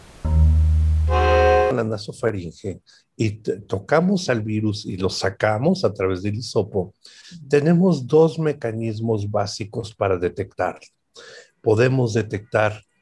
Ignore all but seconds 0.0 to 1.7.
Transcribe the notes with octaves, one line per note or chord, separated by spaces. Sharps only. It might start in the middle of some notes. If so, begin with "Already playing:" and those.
D#2
F#4 G#4 C5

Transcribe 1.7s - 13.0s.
la nasofaringe y tocamos al virus y lo sacamos a través del hisopo, tenemos dos mecanismos básicos para detectar. Podemos detectar